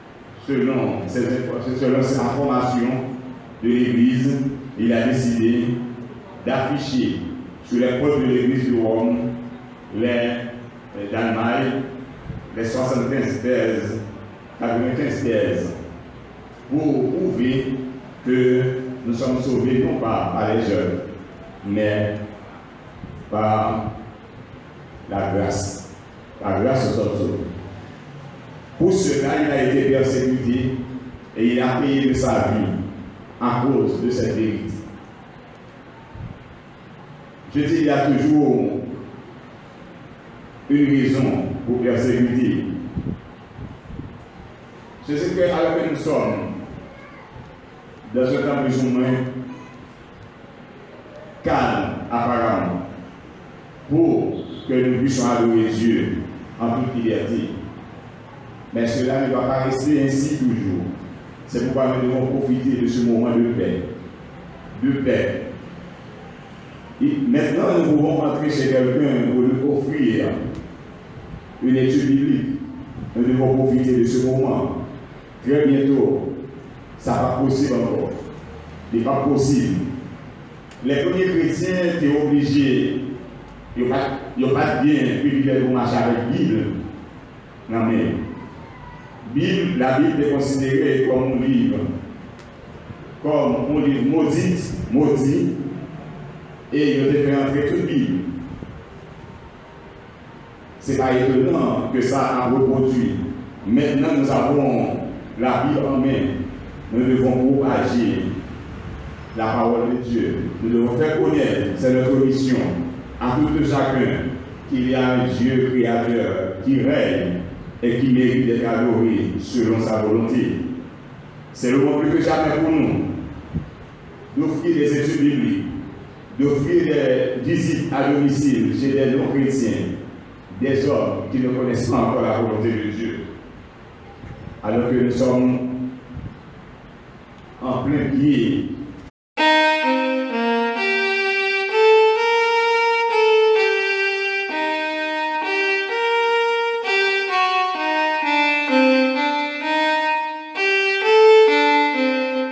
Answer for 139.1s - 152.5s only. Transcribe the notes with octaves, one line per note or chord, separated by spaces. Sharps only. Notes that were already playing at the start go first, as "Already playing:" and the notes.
D#4
C4
A#3
G4
A4
A#4
A4
G4
D#4
G4
A#4
G4
F#4
D#4
D4
C4
D4
D#4
G4
A4
D4
C4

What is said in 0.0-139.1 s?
selon ces, selon ces informations de l'Église. Il a décidé d'afficher sur les portes de l'église de Rome les, d'Allemagne, les 75 thèses, 95 thèses, pour prouver que nous sommes sauvés non pas par les jeunes, mais par la grâce. La grâce nous sommes sauvés. Pour cela, il a été persécuté et il a payé de sa vie à cause de cette vérité. Je dis, il y a toujours une raison pour persécuter. C'est ce que, alors que nous sommes dans un temps plus ou moins calme, apparemment, pour que nous puissions adorer Dieu en toute liberté. Mais cela ne doit pas rester ainsi toujours. C'est pourquoi nous devons profiter de ce moment de paix. De paix. maintenant, nous pouvons entrer chez quelqu'un pour lui offrir une étude biblique. Nous devons profiter de ce moment. Très bientôt, ça va possible encore. N'est pas possible. Les premiers chrétiens étaient obligés, ils n'ont pas bien privilège de marcher avec la Bible. Non, mais Bible, la Bible est considérée comme un livre, comme un livre maudit, maudit, et il a fait entrer toute Bible. Ce n'est pas étonnant que ça a reproduit. Maintenant, nous avons la Bible en main. Nous devons propager la parole de Dieu. Nous devons faire connaître, c'est notre mission, à tout chacun, qu'il y a un Dieu créateur qui règne et qui mérite d'être adoré selon sa volonté. C'est le moment plus que jamais pour nous d'offrir des études bibliques, d'offrir des visites à domicile chez des non-chrétiens, des hommes qui ne connaissent pas encore la volonté de Dieu. Alors que nous sommes en plein pied